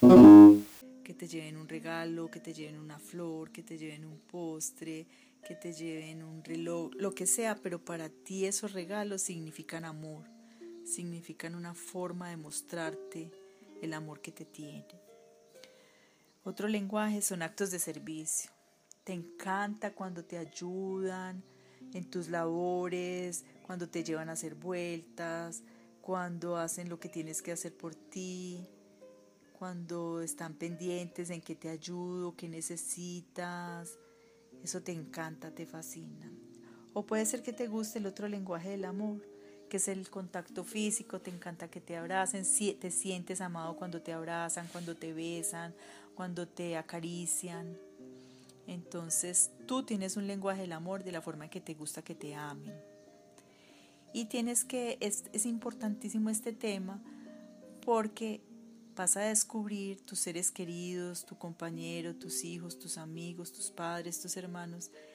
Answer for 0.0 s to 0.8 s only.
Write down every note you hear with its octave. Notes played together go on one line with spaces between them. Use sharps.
B2
F#3
B2
G#2